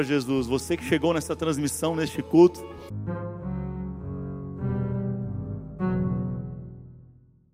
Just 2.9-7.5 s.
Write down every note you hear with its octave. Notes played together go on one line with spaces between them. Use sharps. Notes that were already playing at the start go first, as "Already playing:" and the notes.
Already playing: G#1 G#2
F3
C#2 C#3 F#3
F#1 F#2 C#3
F1 E2 B2 G3
G#1 G2
F#1 E2 B2 F#3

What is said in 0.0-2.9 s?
Jesus, você que chegou nessa transmissão, neste culto,